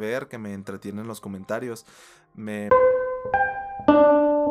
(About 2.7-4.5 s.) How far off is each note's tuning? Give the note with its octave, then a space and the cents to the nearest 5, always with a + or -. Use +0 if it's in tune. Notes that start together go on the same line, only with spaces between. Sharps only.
C5 -45
G5 +20
D4 +0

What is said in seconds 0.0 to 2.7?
ver, que me entretiene en los comentarios. Me,